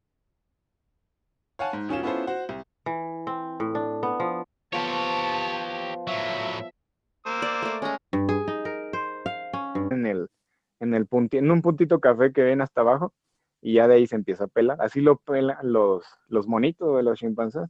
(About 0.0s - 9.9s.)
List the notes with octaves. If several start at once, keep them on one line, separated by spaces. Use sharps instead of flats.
C#5 F5 F#5 G#5 A5
G#2
E1 C#4 F4 E7
B3 C#4 E4 F4 A4 C5
F#4 C5
C2
E3
C4
A2
D4
B3
F3
F3 B3 G4 C5 C#5 A5
A2 F#3 E5
A#3 C5 E6
D5
A3 D5
G#3 C#4 A#5
G2
G#4
D#4
A#4
C5
F5
C#4
G2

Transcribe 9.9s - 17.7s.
en el, en el punti en un puntito café que ven hasta abajo y ya de ahí se empieza a pelar. Así lo pelan los, los monitos de los chimpancés.